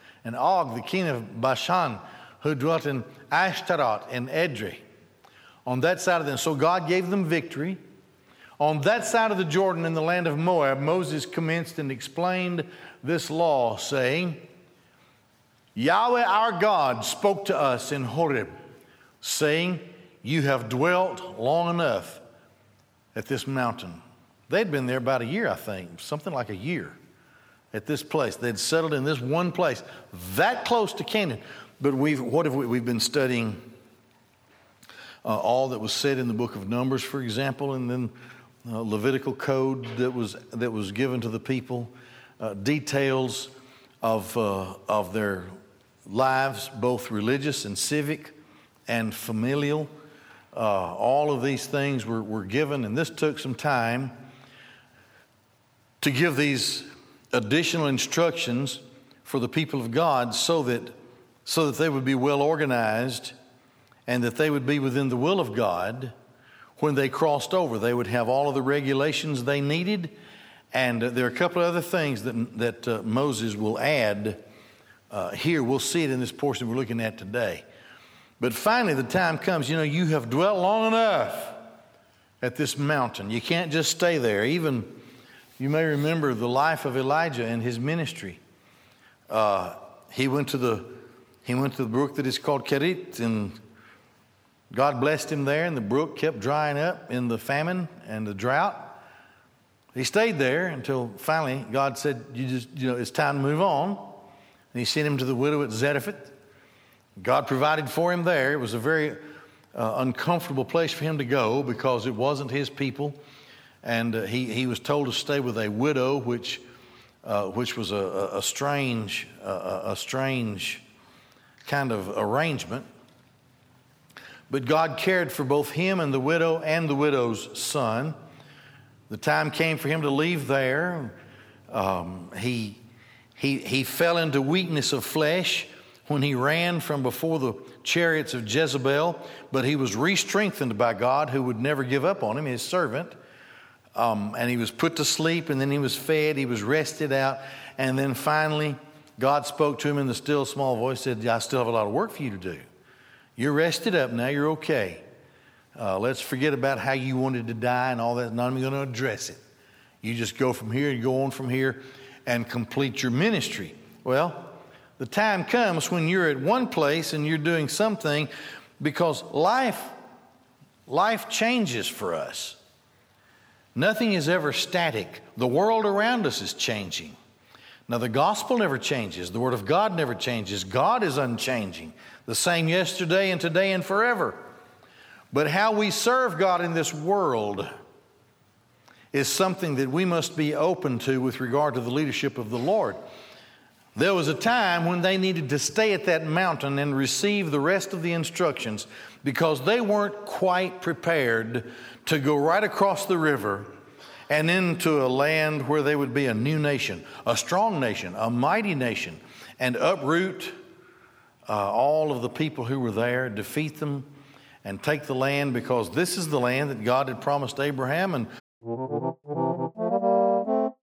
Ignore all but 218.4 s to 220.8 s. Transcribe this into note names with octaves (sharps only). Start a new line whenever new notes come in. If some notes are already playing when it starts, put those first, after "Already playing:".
A#2
C3
A#2 D3
C3 E3
D3
C3 E3
F3
C3 E3
F3 A3
G3 A#3
G3 A#3
A3 C4